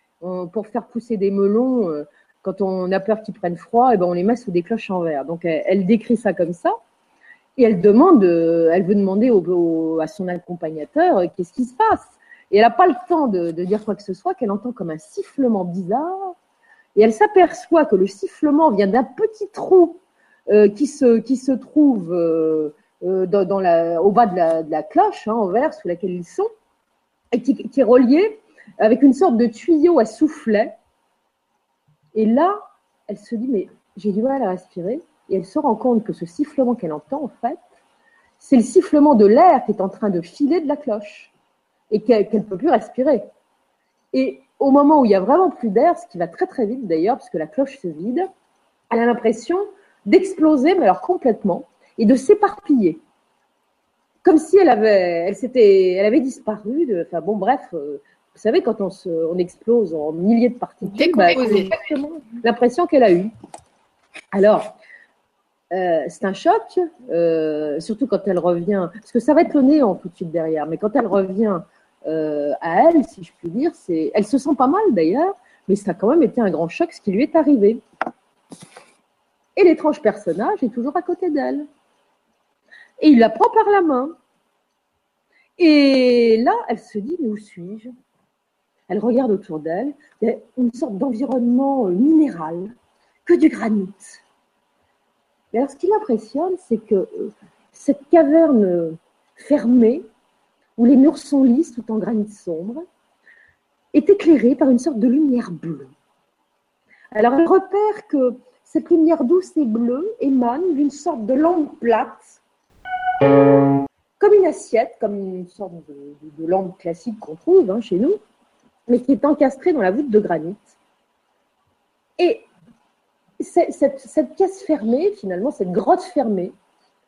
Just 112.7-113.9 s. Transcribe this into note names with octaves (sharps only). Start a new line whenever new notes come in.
F#5
C#3 A4 C#5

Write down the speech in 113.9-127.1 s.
comme une assiette, comme une sorte de, lampe classique qu'on trouve hein, chez nous, mais qui est encastrée dans la voûte de granit. Et cette, pièce fermée, finalement, cette grotte fermée,